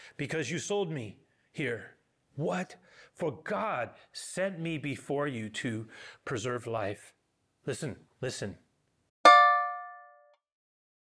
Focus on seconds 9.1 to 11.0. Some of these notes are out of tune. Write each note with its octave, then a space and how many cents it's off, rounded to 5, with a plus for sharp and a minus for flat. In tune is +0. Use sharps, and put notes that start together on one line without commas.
D5 +0 F5 +35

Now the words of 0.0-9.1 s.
because you sold me here. What? For God sent me before you to preserve life. Listen, listen.